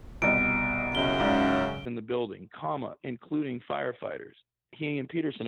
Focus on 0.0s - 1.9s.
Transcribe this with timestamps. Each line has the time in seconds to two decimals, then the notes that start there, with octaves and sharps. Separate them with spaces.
0.22 C2 B2 D#5 D7
0.95 F#2 C#3 G7
1.20 C#2 G#2 D5